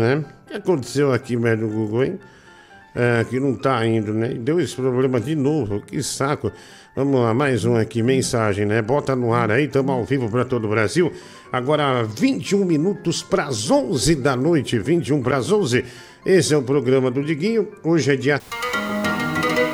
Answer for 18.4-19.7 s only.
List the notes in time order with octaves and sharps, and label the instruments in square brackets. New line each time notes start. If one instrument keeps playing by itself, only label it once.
[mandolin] A#3
B3
[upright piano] G#3 [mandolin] C#4
[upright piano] G#3
[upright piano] E2 [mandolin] A#3
[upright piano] D#3 [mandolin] A#3
[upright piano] E2 [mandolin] C#4
[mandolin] B3
[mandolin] A#3 [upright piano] D#4
[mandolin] B3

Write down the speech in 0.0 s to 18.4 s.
né? O que aconteceu aqui, merda, no Google, hein? É, que não tá indo, né? Deu esse problema de novo, que saco. Vamos lá, mais um aqui, mensagem, né? Bota no ar aí, estamos ao vivo para todo o Brasil. Agora, 21 minutos para as 11 da noite, 21 para as 11. Esse é o programa do Diguinho. Hoje é dia